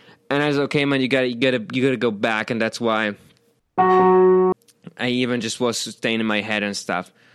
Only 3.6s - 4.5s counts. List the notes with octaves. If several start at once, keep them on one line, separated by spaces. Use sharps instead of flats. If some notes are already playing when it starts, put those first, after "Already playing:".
F#3 F#4
F#3